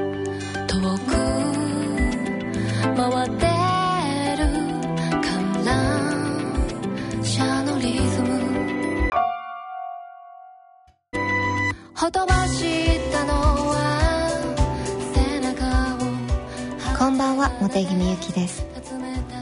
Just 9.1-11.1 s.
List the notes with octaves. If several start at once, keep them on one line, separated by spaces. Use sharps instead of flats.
F5 F#5 C#6 D6